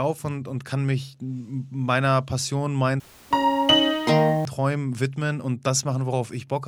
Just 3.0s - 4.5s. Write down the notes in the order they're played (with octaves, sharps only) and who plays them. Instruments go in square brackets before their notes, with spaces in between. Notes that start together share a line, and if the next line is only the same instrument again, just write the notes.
[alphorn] C#4 [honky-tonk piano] A#5
[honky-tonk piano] D#4 F#7
[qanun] D#3 A#5 C6 [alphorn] A#3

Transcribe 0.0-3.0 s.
auf und, und kann mich meiner Passion, meinen